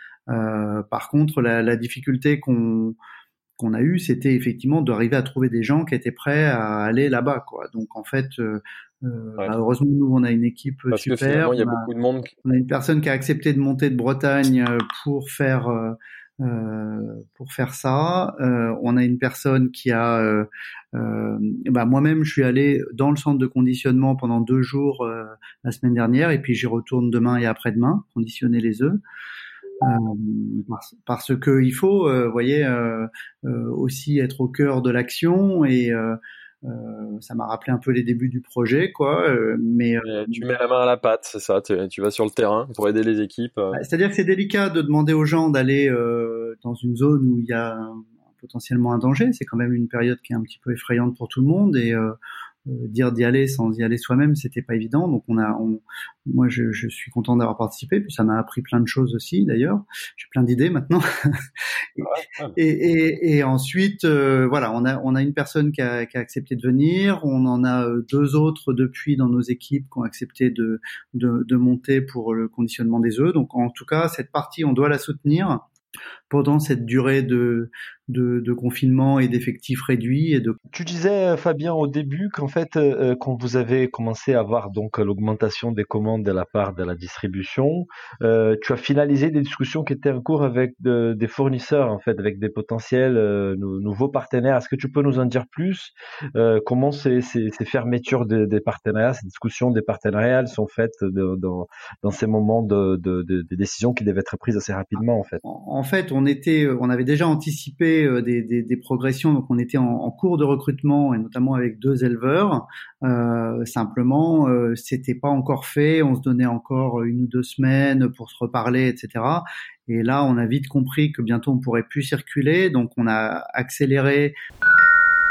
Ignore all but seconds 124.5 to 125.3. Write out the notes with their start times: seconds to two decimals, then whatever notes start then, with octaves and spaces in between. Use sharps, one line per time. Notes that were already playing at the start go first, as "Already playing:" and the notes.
124.62 F#6
124.70 F6
124.78 A#6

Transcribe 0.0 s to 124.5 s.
par contre, la, la difficulté qu'on qu'on a eu, c'était effectivement d'arriver à trouver des gens qui étaient prêts à aller là-bas, quoi. Donc en fait, euh, bah, heureusement nous on a une équipe super. il y a beaucoup de monde. On a une personne qui a accepté de monter de Bretagne pour faire euh, pour faire ça. Euh, on a une personne qui a, euh, bah moi-même, je suis allé dans le centre de conditionnement pendant deux jours la semaine dernière, et puis j'y retourne demain et après-demain conditionner les œufs. parce, parce, que il faut, vous voyez, aussi être au cœur de l'action et euh, ça m'a rappelé un peu les débuts du projet, quoi. Euh, mais euh, tu mets la main à la pâte, c'est ça. Tu, tu, vas sur le terrain pour aider les équipes. Bah, c'est-à-dire que c'est délicat de demander aux gens d'aller dans une zone où il y a potentiellement un danger. C'est quand même une période qui est un petit peu effrayante pour tout le monde et euh, dire d'y aller sans y aller soi-même, c'était pas évident. Donc on a, on, moi je, je, suis content d'avoir participé, puis ça m'a appris plein de choses aussi d'ailleurs. J'ai plein d'idées maintenant. et, et, et, ensuite, euh, voilà, on a on a une personne qui a, qui a, accepté de venir, on en a euh, deux autres depuis dans nos équipes qui ont accepté de, de, de monter pour le conditionnement des œufs. Donc en tout cas, cette partie, on doit la soutenir pendant cette durée de, de, de confinement et d'effectifs réduits. Et de... Tu disais, euh, Fabien, au début qu'en fait, euh, euh, quand vous avez commencé à voir donc l'augmentation des commandes de la part de la distribution, euh, tu as finalisé des discussions qui étaient en cours avec de, des fournisseurs, en fait, avec des potentiels euh, nouveaux partenaires. Est-ce que tu peux nous en dire plus euh, Comment ces, ces, ces fermetures des, des, partenariats, ces discussions des partenariats sont faites dans, dans ces moments de, de, de, décisions qui devaient être prises assez rapidement, en fait? En fait, on était, on avait déjà anticipé euh, des, des, des, progressions. Donc on était en, en, cours de recrutement et notamment avec deux éleveurs. Euh, simplement, euh, c'était pas encore fait. On se donnait encore une ou deux semaines pour se reparler, etc. Et là, on a vite compris que bientôt on pourrait plus circuler. Donc on a accéléré euh,